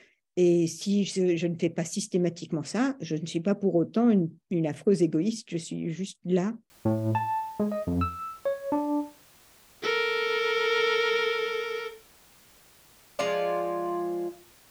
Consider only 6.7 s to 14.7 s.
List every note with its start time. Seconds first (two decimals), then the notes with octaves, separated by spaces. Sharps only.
6.85 A2
7.15 A5
7.60 G#3
7.72 D#5
7.87 F2
8.01 E6
8.45 C#5
8.72 D4
9.83 A4 A#4
13.19 F3 G#3 F4 D5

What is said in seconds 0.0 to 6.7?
Et si je, ne fais pas systématiquement ça, je ne suis pas pour autant une, affreuse égoïste, je suis juste là